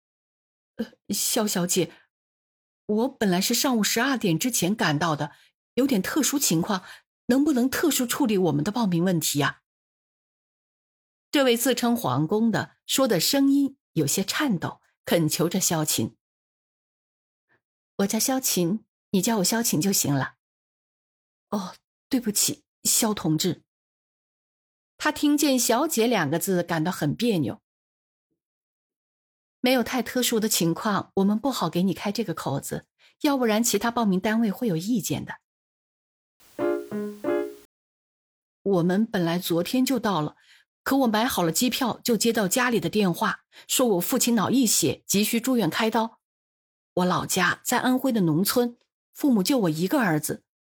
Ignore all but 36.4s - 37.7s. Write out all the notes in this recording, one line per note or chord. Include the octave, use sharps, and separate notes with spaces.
D4 F4 G#4
G#3
D4 F4 G#4